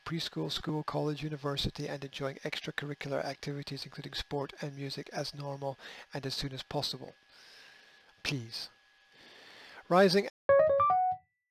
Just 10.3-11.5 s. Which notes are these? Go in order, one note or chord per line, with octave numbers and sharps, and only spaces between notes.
C#5
D#5
C#5
D6
F#5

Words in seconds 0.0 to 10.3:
preschool, school, college, university and enjoying extracurricular activities including sport and music as normal and as soon as possible. Please. Rising